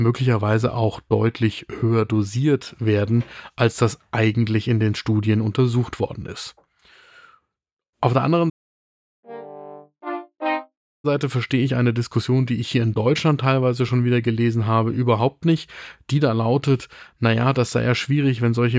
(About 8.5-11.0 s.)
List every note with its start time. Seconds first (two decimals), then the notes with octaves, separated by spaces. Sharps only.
9.26 D3 G3 A#3
10.04 D4 F4
10.42 C4 D#4